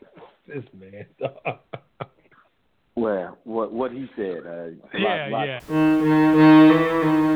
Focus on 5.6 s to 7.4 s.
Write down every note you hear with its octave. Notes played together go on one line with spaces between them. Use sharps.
D#3
D#3
D#3
E3
D#3